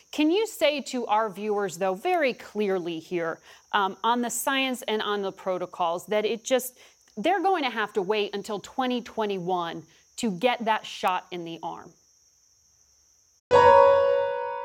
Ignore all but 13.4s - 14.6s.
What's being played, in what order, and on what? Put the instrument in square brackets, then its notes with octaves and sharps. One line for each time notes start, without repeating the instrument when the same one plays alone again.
[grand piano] B4 C#5 A#5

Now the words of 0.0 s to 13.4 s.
Can you say to our viewers, though, very clearly here um, on the science and on the protocols that it just, they're going to have to wait until 2021 to get that shot in the arm?